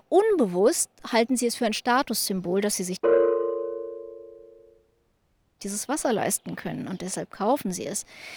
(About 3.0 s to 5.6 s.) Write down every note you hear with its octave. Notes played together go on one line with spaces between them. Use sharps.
F4 A4 A#4 C#5 D5 C6